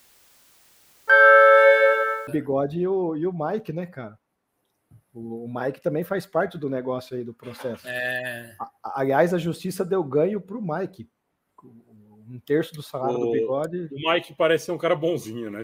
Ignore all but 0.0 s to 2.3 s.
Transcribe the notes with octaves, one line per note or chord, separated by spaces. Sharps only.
A4 C#5 G6